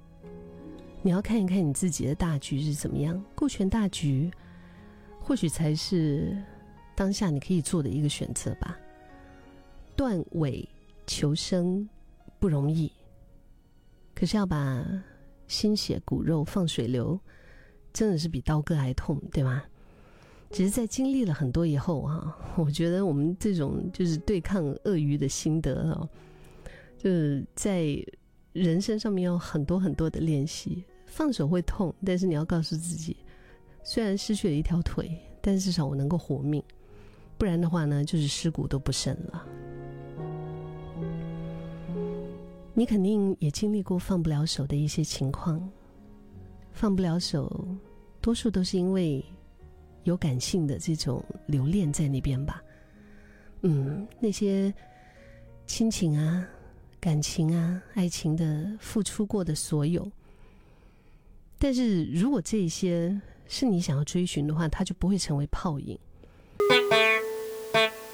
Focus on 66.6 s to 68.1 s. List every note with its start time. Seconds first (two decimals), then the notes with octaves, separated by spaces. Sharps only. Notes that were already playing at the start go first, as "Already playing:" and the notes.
Already playing: G#4
66.70 B3
66.91 A3
67.74 A3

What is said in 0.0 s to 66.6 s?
你要看一看你自己的大局是怎么样，顾全大局，或许才是当下你可以做的一个选择吧。断尾求生不容易，可是要把心血骨肉放水流。真的是比刀割还痛，对吗？只是在经历了很多以后啊， 我觉得我们这种就是对抗鳄鱼的心得啊，就是在人生上面有很多很多的练习。放手会痛，但是你要告诉自己，虽然失去了一条腿，但至少我能够活命。不然的话呢，就是尸骨都不剩了。你肯定也经历过放不了手的一些情况。放不了手，多数都是因为有感性的这种留恋在那边吧。嗯，那些亲情啊、感情啊、爱情的付出过的所有，但是如果这些是你想要追寻的话，它就不会成为泡影。